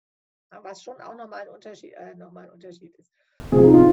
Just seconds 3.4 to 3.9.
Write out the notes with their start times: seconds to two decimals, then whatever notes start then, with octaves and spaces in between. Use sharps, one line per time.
3.52 C3 F3 G#4
3.64 D#4
3.74 F4